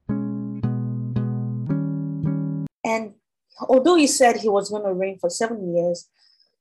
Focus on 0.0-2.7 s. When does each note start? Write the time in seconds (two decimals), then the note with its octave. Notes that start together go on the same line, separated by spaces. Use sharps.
0.09 B2 G#3 C#4
0.63 B2 G#3 B3
1.16 B2 G#3 B3
1.69 D#3 G3 C#4
2.23 D#3 G3 C#4